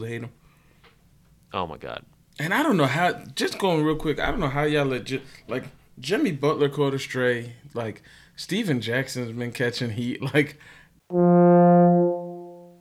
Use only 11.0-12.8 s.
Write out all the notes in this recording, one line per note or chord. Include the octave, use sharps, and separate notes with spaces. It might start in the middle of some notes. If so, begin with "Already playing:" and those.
F3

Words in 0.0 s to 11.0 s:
to hate him. Oh my god. And I don't know how. Just going real quick, I don't know how y'all legit like Jimmy Butler caught a stray. Like Stephen Jackson's been catching heat. Like